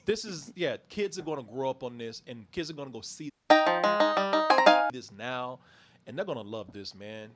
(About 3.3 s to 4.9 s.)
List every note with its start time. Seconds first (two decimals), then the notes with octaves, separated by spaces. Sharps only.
3.50 D#4 G5 A#5
3.66 F3
3.84 G#3
4.00 D#4
4.17 G3
4.33 D#4
4.50 C4 G#5
4.58 A#5
4.66 D#4 F5 G#5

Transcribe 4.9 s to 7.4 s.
this now, and they're going to love this, man.